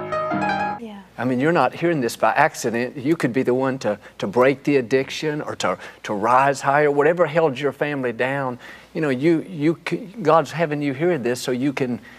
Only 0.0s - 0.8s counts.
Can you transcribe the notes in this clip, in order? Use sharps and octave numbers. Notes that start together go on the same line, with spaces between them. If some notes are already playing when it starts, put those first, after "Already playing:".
Already playing: G#1
D#5
G2 D#3 F5
G#5
G5
G#5